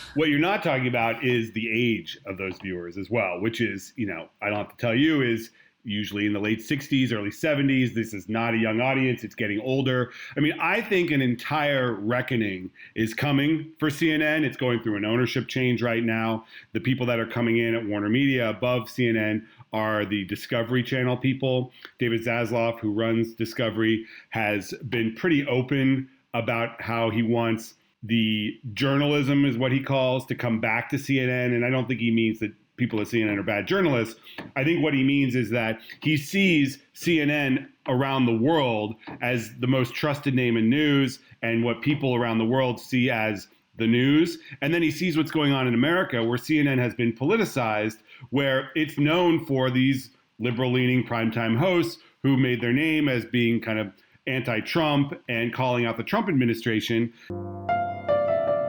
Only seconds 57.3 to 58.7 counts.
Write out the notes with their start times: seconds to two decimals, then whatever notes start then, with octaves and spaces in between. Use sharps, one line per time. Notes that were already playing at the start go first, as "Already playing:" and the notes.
Already playing: G2 F3
57.69 F5
58.09 D5
58.28 E5
58.47 D5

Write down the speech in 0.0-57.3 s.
What you're not talking about is the age of those viewers as well, which is you know I don't have to tell you is usually in the late 60s, early 70s. This is not a young audience, it's getting older. I mean, I think an entire reckoning is coming for CNN. It's going through an ownership change right now. The people that are coming in at Warner Media above CNN are the Discovery Channel people. David Zaslav, who runs Discovery, has been pretty open about how he wants the journalism, is what he calls, to come back to CNN. And I don't think he means that people at CNN are bad journalists. I think what he means is that he sees CNN around the world as the most trusted name in news and what people around the world see as the news. And then he sees what's going on in America, where CNN has been politicized, where it's known for these liberal leaning primetime hosts who made their name as being kind of anti Trump and calling out the Trump administration.